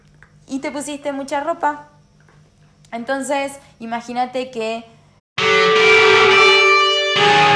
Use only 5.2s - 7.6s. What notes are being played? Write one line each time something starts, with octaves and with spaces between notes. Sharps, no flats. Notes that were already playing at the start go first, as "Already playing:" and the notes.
F#3 G4 A4
B3 A#4
D5
D#3 F#3 G#4 A5